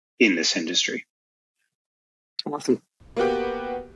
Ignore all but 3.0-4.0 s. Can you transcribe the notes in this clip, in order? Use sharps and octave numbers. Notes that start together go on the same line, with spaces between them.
A#3 B3 F#4 G4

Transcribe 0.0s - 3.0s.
in this industry. Awesome,